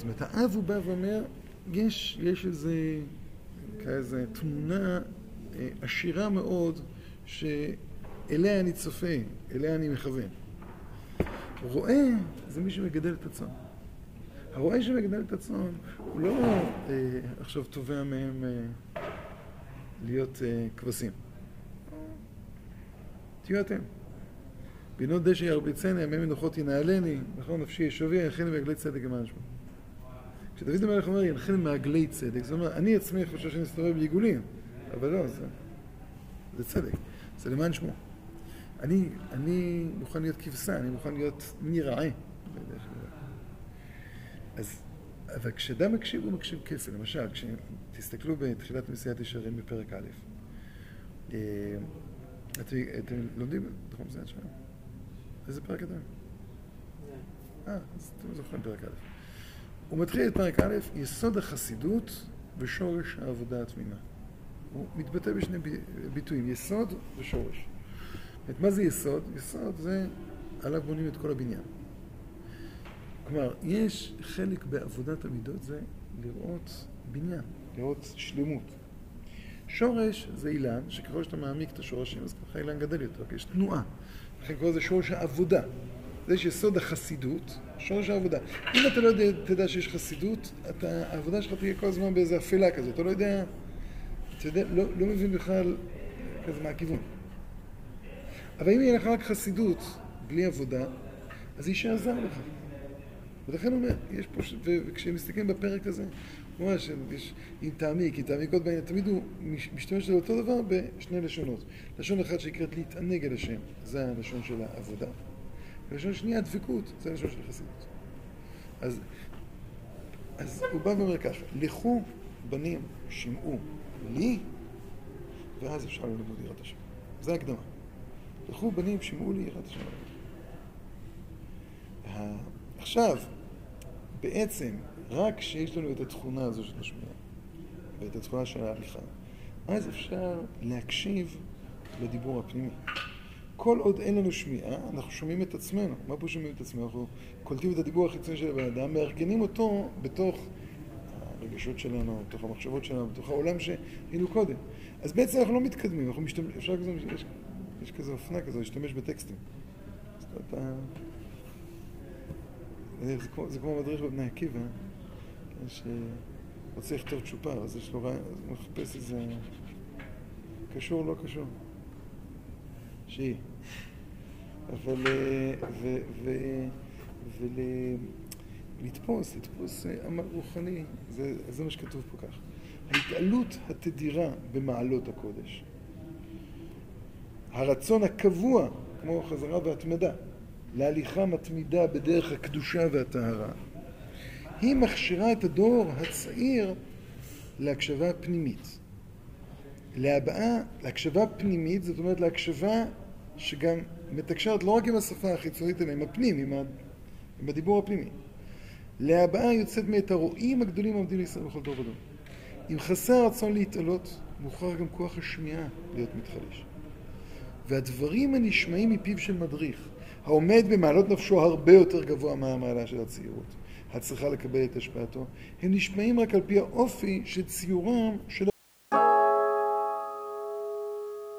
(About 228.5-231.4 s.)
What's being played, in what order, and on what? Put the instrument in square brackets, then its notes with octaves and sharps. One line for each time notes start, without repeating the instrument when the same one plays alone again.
[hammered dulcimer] G#4 C#5 E5